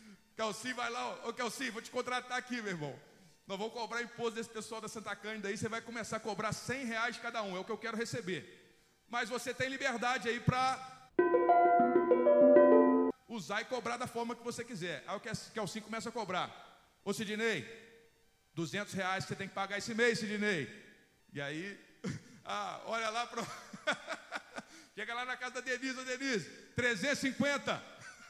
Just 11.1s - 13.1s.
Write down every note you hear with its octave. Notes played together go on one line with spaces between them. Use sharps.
F4
B4
F5
F4
B3
F4
B4
D5
C4
F4
A4
C4